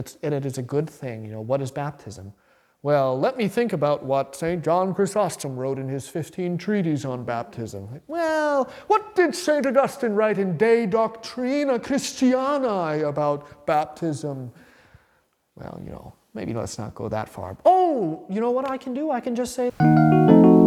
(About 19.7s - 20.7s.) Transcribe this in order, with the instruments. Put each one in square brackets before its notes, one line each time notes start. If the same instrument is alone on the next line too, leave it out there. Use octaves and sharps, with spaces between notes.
[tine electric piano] D#3 A#3 D#4 F#5
F5
F#4
F3 A3 C4 D#4 A4
F#4